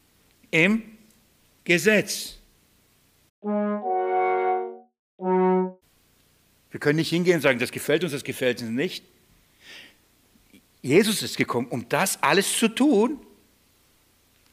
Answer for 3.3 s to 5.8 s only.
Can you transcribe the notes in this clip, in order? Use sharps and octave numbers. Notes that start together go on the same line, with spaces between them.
G#3
A#3 F#4 C#5 F#5
F#3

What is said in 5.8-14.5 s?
Wir können nicht hingehen und sagen, das gefällt uns, das gefällt uns nicht. Jesus ist gekommen, um das alles zu tun.